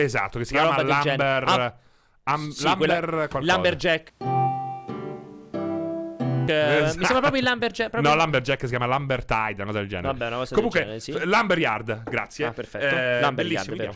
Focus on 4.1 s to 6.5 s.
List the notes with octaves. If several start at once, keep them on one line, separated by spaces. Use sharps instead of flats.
F2 C3 F3 G4
D2 D3 G3
G2 E3 G3 E4
E2 C3 E3 B3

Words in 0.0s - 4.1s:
Esatto, che si Una chiama. Lumber... Ah, Am- sì, Lumber. Lumberjack,